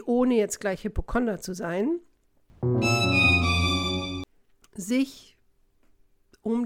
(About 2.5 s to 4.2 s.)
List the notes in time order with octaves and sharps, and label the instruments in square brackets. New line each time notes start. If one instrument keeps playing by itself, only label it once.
[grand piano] B2
A2
[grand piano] A#2 [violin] E6
[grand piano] F#2
[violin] D#6
[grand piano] F2
[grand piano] F2 [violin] D6
[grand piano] F#2
F#2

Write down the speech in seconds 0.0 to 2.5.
ohne jetzt gleich Hypochonder zu sein,